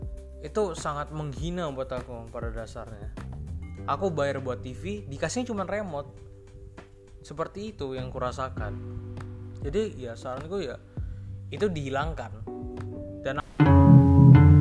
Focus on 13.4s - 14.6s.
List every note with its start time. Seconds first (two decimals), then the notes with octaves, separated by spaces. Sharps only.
13.60 D3
13.65 F2 C#3
13.83 C3 E3 G#3
14.00 F2
14.18 C3 E3 G#3
14.35 F2 D3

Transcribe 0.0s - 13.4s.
itu sangat menghina buat aku pada dasarnya. Aku bayar buat TV dikasihnya cuma remote. Seperti itu yang kurasakan jadi ya saranku ya itu dihilangkan. Dan